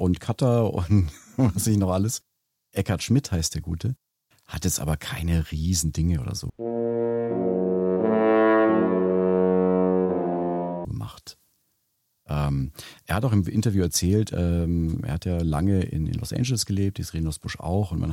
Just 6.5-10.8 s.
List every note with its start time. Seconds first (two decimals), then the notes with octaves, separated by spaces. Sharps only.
6.60 A#2
7.30 F#2
7.99 A2
8.69 F#2
10.09 F2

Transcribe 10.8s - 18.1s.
gemacht. Ähm, er hat auch im Interview erzählt, ähm, er hat ja lange in, in Los Angeles gelebt, die Busch auch, und man